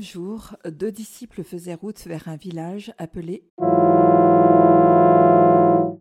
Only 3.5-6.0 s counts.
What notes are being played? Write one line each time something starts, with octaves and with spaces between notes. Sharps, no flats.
G#2 E3 F#3 E4 F4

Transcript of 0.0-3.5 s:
jour, deux disciples faisaient route vers un village appelé